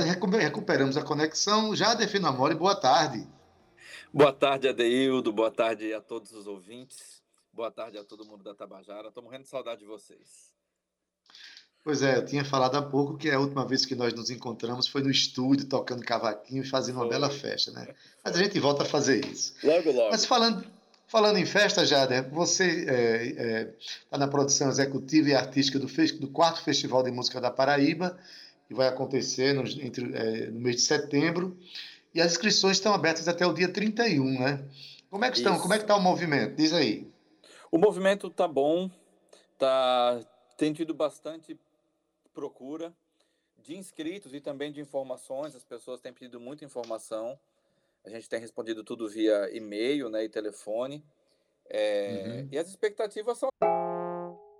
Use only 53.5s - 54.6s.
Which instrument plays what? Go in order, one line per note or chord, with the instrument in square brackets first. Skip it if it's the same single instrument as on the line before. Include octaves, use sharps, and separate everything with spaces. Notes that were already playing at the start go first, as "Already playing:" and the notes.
[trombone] F3 [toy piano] G#4 G5 G#5 [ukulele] E5